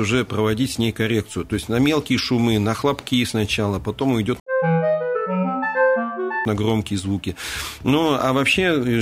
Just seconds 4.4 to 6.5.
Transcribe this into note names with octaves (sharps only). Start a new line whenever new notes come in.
C5
E3
D#5
B4
A4
F#3
C4
A5
C5
A#3
F#4
A5